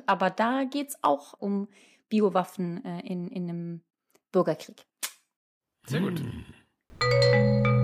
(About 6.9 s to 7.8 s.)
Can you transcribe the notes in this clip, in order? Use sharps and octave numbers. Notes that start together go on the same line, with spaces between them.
B2 B4
C#5
B4
G#3
B2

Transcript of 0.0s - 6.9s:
Aber da geht's auch um Biowaffen äh, in, in einem Bürgerkrieg. Sehr gut.